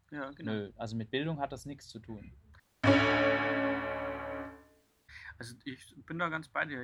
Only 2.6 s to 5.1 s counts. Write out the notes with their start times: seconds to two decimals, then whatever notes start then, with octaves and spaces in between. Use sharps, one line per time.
2.84 A1 D2 C#4